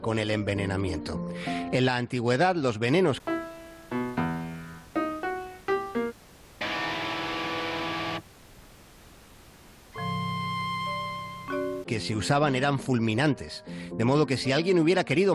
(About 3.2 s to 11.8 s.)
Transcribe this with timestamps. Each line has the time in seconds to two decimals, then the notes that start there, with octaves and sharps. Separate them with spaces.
3.27 E4
3.91 B2
4.17 E2
4.96 D#4
5.23 F#4
5.68 G4
5.95 A#3
6.62 G#2 E3
9.96 A2 C#3 F3 C6
10.86 D5
11.48 C#4 F#4 D5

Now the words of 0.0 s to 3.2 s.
con el envenenamiento. En la antigüedad los venenos